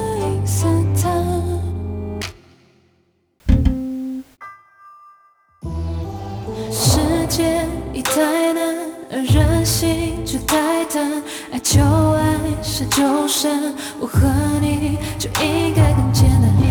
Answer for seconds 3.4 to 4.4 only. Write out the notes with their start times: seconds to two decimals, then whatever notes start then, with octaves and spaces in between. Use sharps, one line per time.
3.49 D#1 C4
3.65 C4